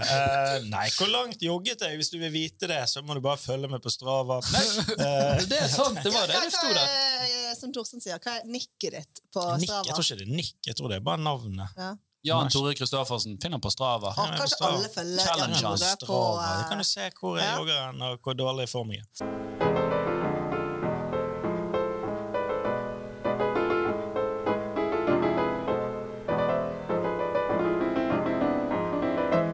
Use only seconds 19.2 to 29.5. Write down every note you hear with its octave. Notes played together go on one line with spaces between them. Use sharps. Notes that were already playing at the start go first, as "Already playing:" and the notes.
Already playing: A2 G#3 C4
E2 C3 G#3 G#4 B4
A4 C5
B4 D5
F4 A4
F2 D3 F3 G#3
F4 A4
E2 B2 G#3
A4 C5
A2 F3 G#3
A4 C5
A2 G#3
B4 D5
A4 C5
B2 G#3 B4 D5
B2 G#3 B4 D5
G#4 B4
F4 A4
F4 A4
A2 G#3
A4 C5
A2 G#3 G#4 B4
E4 G#4
F4 A4
F2 C3 F3 G#3 D4 F4
E4 G#4
G#4 B4
B2 G#3 A4 C5
E2 B2 G#3 B4 D5
B4 D5
C5 E5
G#2 F3 G#3 A4 C5
G#4 B4
B4 D5
B4 D5
A2 F3 G#3 B4 D5
F4
E4 G#4
C4 E4
C4 E4
F2 C3 G#3 D4 F4
C4 E4
B3 D4
G#2 F3 G#3
D4
C4 E4
B4 D5
E3 G#3 C5 E5